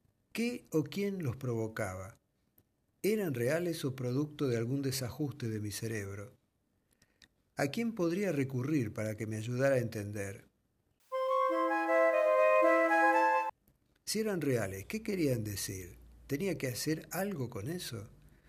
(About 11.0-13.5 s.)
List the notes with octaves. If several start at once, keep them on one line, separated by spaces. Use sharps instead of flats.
C5 C6
C#6
E4 C6
G#5
C5 E5
D#5
C5
D#5
E4 E5
G#5
C5
A5